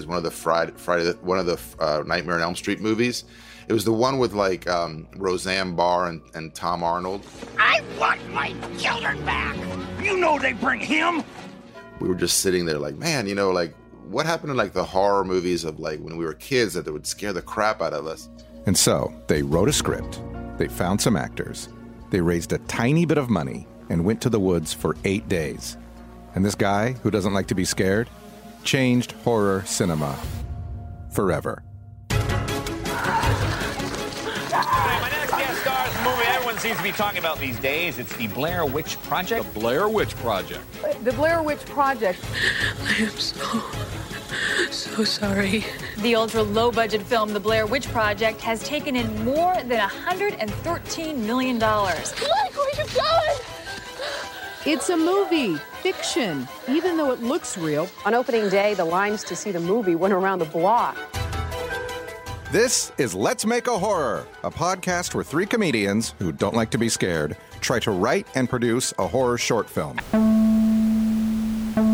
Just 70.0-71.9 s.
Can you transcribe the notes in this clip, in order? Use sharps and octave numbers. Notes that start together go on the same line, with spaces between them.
A3
A3